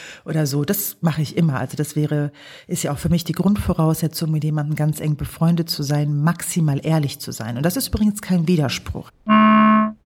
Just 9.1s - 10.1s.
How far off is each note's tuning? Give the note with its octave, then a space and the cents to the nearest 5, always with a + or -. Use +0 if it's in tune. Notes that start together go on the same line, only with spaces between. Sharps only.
A3 -30